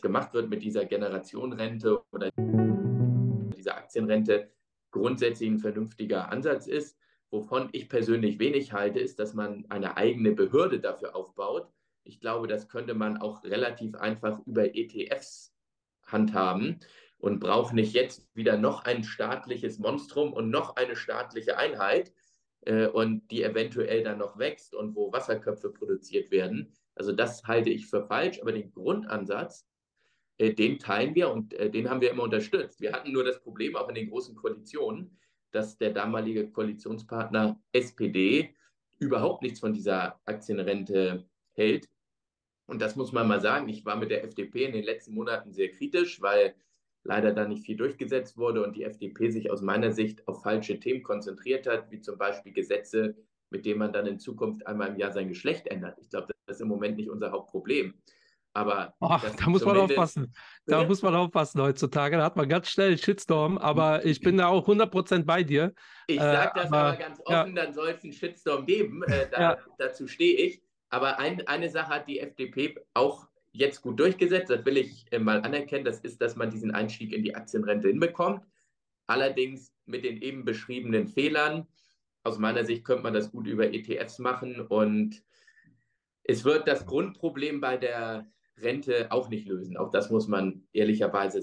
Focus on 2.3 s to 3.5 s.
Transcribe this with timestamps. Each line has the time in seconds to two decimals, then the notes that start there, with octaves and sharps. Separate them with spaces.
2.38 A2 F#4
2.48 E4
2.54 A2 F#4
2.69 G3
2.85 B2
3.00 B2
3.15 G3
3.31 A2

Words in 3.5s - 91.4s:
dieser Aktienrente, grundsätzlich ein vernünftiger Ansatz ist. Wovon ich persönlich wenig halte, ist, dass man eine eigene Behörde dafür aufbaut. Ich glaube, das könnte man auch relativ einfach über ETFs handhaben und braucht nicht jetzt wieder noch ein staatliches Monstrum und noch eine staatliche Einheit, äh, und die eventuell dann noch wächst und wo Wasserköpfe produziert werden. Also das halte ich für falsch, aber den Grundansatz, äh, den teilen wir und äh, den haben wir immer unterstützt. Wir hatten nur das Problem auch in den großen Koalitionen, dass der damalige Koalitionspartner SPD überhaupt nichts von dieser Aktienrente hält. Und das muss man mal sagen. Ich war mit der FDP in den letzten Monaten sehr kritisch, weil leider da nicht viel durchgesetzt wurde und die FDP sich aus meiner Sicht auf falsche Themen konzentriert hat, wie zum Beispiel Gesetze, mit denen man dann in Zukunft einmal im Jahr sein Geschlecht ändert. Ich glaube, das ist im Moment nicht unser Hauptproblem. Aber Ach, da muss man aufpassen. Da muss man aufpassen heutzutage. Da hat man ganz schnell einen Shitstorm, aber ich bin da auch 100% bei dir. Ich sage äh, das aber, aber, ganz offen, ja. dann soll es einen Shitstorm geben. Äh, da, ja. Dazu stehe ich. Aber ein, eine Sache hat die FDP auch jetzt gut durchgesetzt. Das will ich äh, mal anerkennen. Das ist, dass man diesen Einstieg in die Aktienrente hinbekommt. Allerdings mit den eben beschriebenen Fehlern. Aus meiner Sicht könnte man das gut über ETFs machen und es wird das Grundproblem bei der Rente auch nicht lösen. Auch das muss man ehrlicherweise